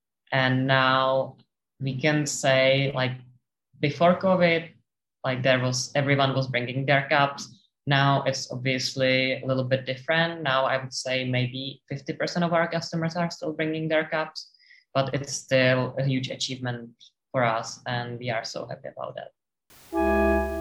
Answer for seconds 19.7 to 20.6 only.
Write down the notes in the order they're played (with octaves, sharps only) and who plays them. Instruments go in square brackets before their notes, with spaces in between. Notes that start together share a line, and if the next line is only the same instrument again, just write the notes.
[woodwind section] C#2 G4 G#5 [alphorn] E4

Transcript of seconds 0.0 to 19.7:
And now we can say like before covid like there was everyone was bringing their cups. Now it's obviously a little bit different. Now I would say maybe 50% of our customers are still bringing their cups, but it's still a huge achievement for us, and we are so happy about that.